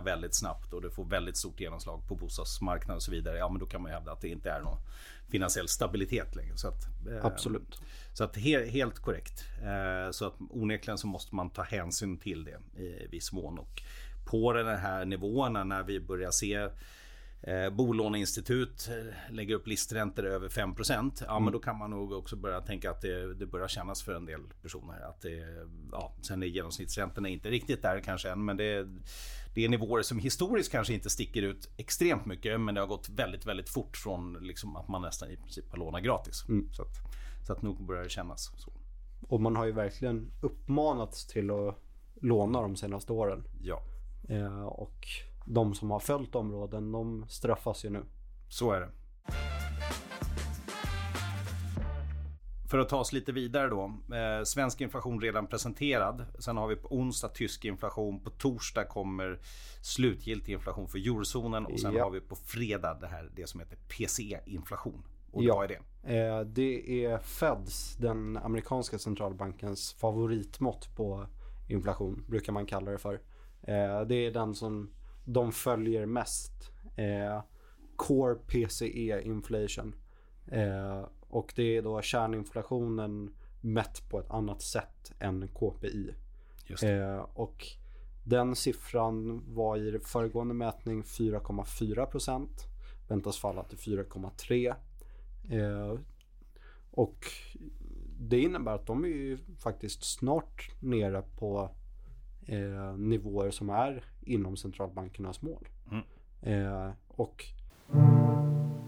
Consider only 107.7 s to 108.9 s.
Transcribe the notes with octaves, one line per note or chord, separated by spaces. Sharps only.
A#2 D3